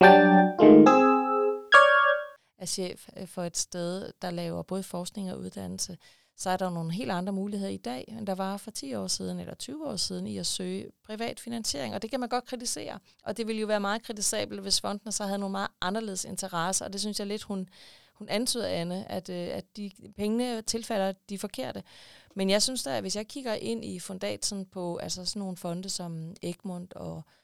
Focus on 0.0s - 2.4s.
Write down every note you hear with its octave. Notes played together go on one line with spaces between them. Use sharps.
F#3 G3 D4 G5 A6
D#3 G#3 A3 F4
C4 G#4 E6
C#5 D5 F6 G6 G#6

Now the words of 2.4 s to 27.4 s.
er chef øh, for et sted, der laver både forskning og uddannelse, så er der nogle helt andre muligheder i dag, end der var for 10 år siden eller 20 år siden i at søge privat finansiering. Og det kan man godt kritisere. Og det ville jo være meget kritisabelt, hvis fondene så havde nogle meget anderledes interesser. Og det synes jeg lidt, hun, hun antyder, Anne, at, øh, at de pengene tilfalder de forkerte. Men jeg synes da, at hvis jeg kigger ind i fundatsen på altså sådan nogle fonde som Egmont og